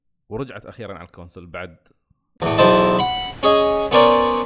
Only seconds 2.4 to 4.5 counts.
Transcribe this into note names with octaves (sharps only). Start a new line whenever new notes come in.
E2 A2
B1 E2 E4 C5 D#5 A5
F#5 B5
C#4 G#4 D#5
B3 C#4 A#4 C5 D5 C#6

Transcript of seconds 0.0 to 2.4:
ورجعت أخيرا على ال console بعد